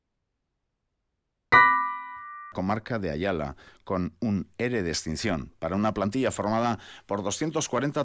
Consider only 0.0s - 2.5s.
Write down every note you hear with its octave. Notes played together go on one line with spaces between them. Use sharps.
B5 D6 F#6 A#6 B6